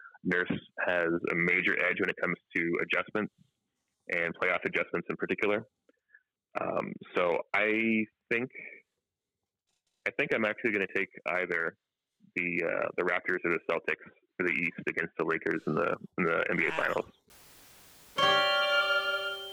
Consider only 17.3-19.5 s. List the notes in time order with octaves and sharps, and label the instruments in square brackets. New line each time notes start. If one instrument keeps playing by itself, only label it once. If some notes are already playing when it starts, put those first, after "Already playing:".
[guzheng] G4 C#5 [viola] D5 [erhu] F6 [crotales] G7